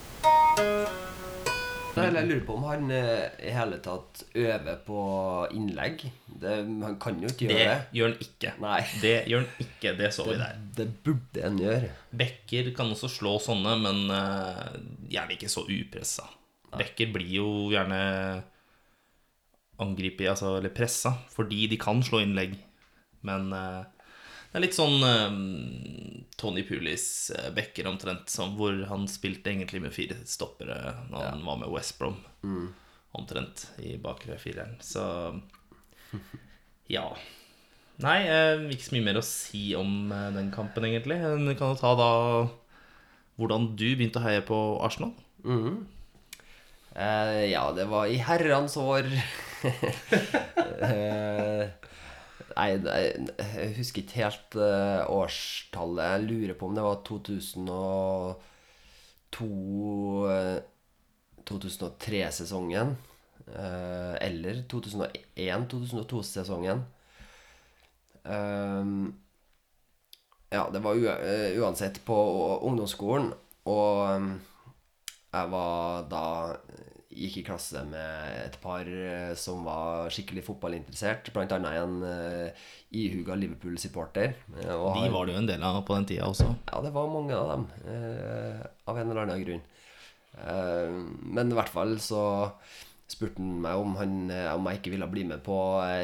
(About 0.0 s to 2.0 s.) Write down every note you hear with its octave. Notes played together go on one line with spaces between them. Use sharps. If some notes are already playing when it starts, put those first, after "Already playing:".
D#4
G#3
F#3
B4